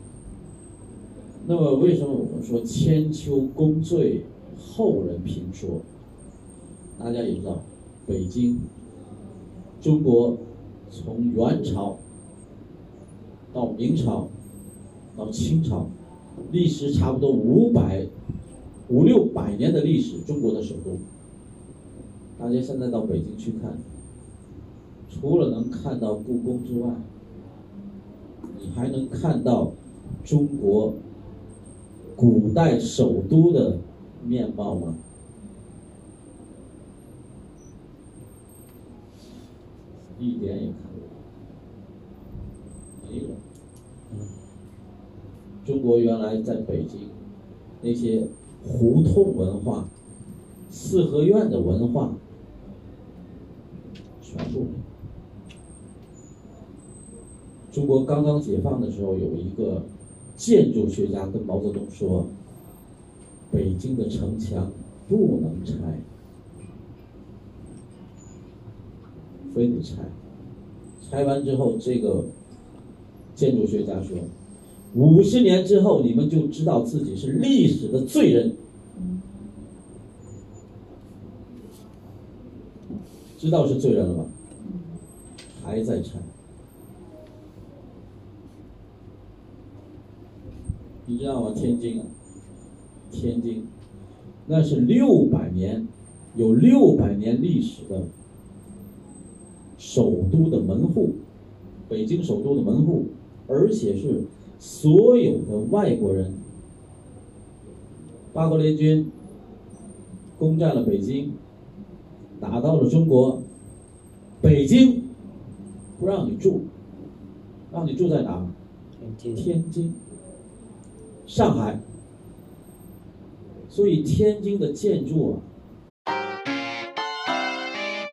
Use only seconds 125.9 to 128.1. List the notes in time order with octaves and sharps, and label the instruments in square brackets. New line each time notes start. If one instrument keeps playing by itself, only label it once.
[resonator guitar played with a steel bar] G#2 F#3 [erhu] G4 [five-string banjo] A#4 C5
[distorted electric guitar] A#2 [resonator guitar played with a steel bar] C#4 [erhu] F4
[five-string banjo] A4 [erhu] F#5 [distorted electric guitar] C6
[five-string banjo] G3 [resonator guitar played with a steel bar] C4 E4 F5 [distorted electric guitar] C5
[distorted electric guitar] G#3 [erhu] D5